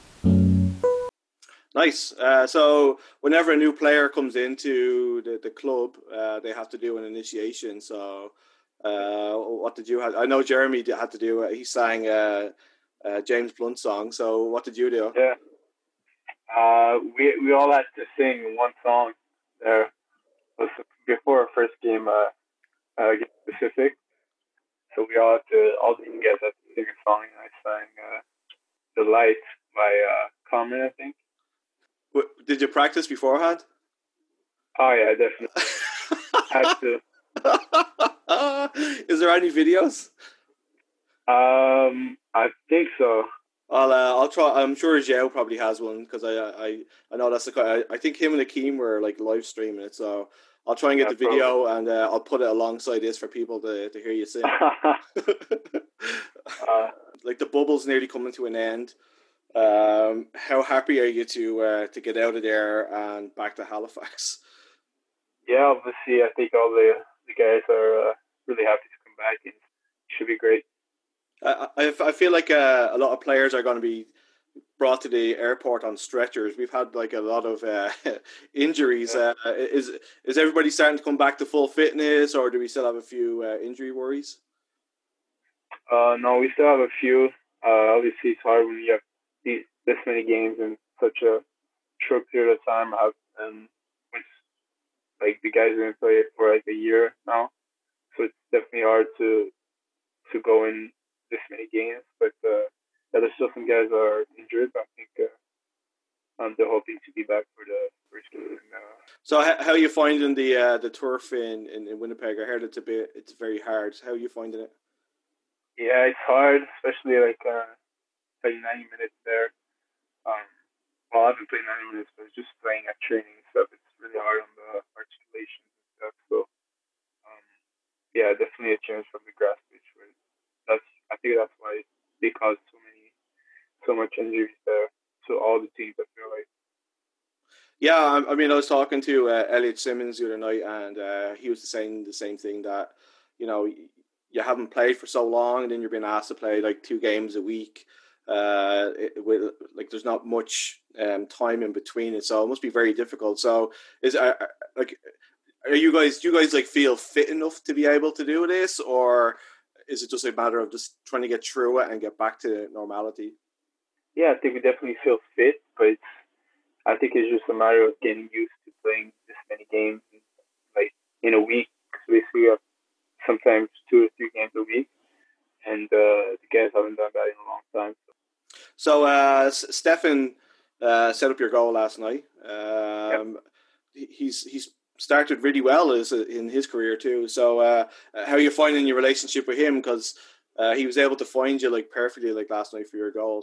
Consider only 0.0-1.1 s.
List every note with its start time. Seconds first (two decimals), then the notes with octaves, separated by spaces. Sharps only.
0.24 F#2 F#3 A3 C#4
0.84 B4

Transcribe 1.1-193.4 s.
Nice. Uh, so whenever a new player comes into the, the club, uh, they have to do an initiation. So uh, what did you have? I know Jeremy had to do. He sang uh, uh, James Blunt song. So what did you do? Yeah. Uh, we we all had to sing one song there. Before our first game, uh, uh, game specific. So we all had to all the guys had to sing a song, and I sang uh, "The Light" by uh, Common, I think. Did you practice beforehand? Oh yeah, definitely. had to. Is there any videos? Um, I think so. I'll uh, I'll try. I'm sure João probably has one because I I I know that's the I, I think him and Akeem were like live streaming it. So I'll try and get yeah, the video probably. and uh, I'll put it alongside this for people to, to hear you sing. uh, like the bubbles nearly coming to an end. Um, how happy are you to uh, to get out of there and back to Halifax? Yeah, obviously, I think all the the guys are uh, really happy to come back It should be great. I, I feel like uh, a lot of players are going to be brought to the airport on stretchers. We've had like a lot of uh, injuries. Yeah. Uh, is is everybody starting to come back to full fitness, or do we still have a few uh, injury worries? Uh, no, we still have a few. Uh, obviously, it's hard when you have these, this many games in such a short period of time. Have and when like the guys have been playing for like a year now, so it's definitely hard to to go in this many games. But uh, yeah, there's still some guys that are injured, but I think uh, um, they're hoping to be back for the first game. Uh, so, how, how are you finding the uh, the turf in, in, in Winnipeg? I heard it's a bit it's very hard. How are you finding it? Yeah, it's hard, especially like uh, playing 90 minutes there. Um, well, I haven't played 90 minutes, but just playing at training and stuff, it's really hard on the articulations and stuff. So, um, yeah, definitely a change from the grass pitch where that's I think that's why they caused so many, so much injuries there to all the teams. I feel like. Yeah, I mean, I was talking to uh, Elliot Simmons the other night, and uh, he was saying the same thing that you know you haven't played for so long, and then you're being asked to play like two games a week. Uh, it, with, like there's not much um, time in between it, so it must be very difficult. So is uh, uh like, are you guys? Do you guys like feel fit enough to be able to do this, or is it just a matter of just trying to get through it and get back to normality? Yeah, I think we definitely feel fit, but I think it's just a matter of getting used to playing this many games, like in a week. Basically, we sometimes two or three games a week, and uh, the guys haven't done that in a long time. So, so uh, Stefan uh, set up your goal last night. Um, yep. He's he's started really well as in his career too. So, uh, how are you finding your relationship with him? Because uh, he was able to find you like perfectly like last night for your goal.